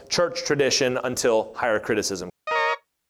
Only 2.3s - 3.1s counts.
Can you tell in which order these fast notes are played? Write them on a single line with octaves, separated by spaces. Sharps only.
D#5 A#4 C#5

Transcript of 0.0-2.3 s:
church tradition until higher criticism